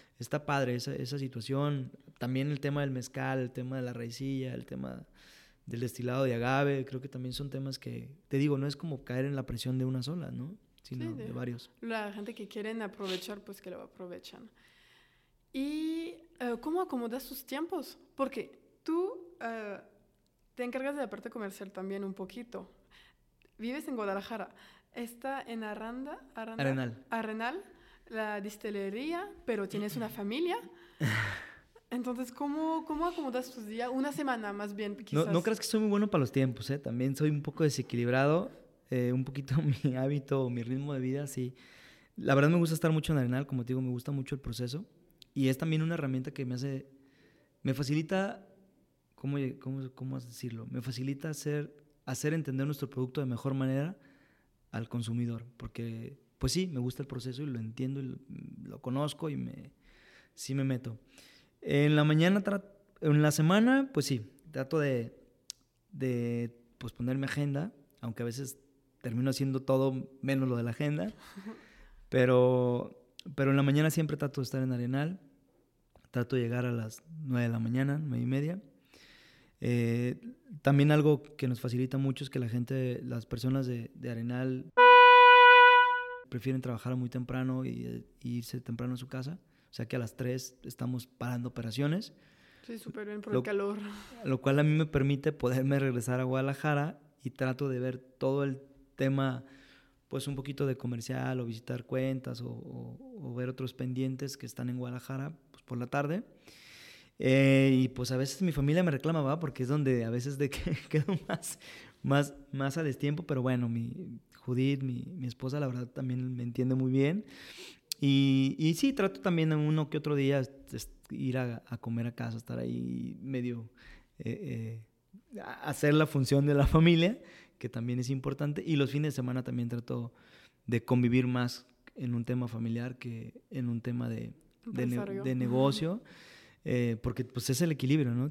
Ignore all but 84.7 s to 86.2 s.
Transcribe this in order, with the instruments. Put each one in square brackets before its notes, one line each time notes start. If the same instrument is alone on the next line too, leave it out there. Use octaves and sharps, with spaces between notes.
[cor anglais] B4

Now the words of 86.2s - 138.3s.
prefieren trabajar muy temprano y, y irse temprano a su casa. O sea que a las 3 estamos parando operaciones Sí, súper bien por Lo- el calor. lo cual a mí me permite poderme regresar a Guadalajara y trato de ver todo el tema, pues un poquito de comercial o visitar cuentas o, ver otros pendientes que están en Guadalajara pues, por la tarde. Eh, y pues a veces mi familia me reclama, ¿va? Porque es donde a veces de que quedo más, más, más a destiempo, pero bueno, mi Judith, mi, mi esposa, la verdad también me entiende muy bien. Y, y sí, trato también en uno que otro día ir a, a comer a casa, estar ahí medio, eh, eh, hacer la función de la familia, que también es importante. Y los fines de semana también trato de convivir más en un tema familiar que en un tema de, de, ne- Empresario. de negocio, eh, porque pues es el equilibrio, ¿no?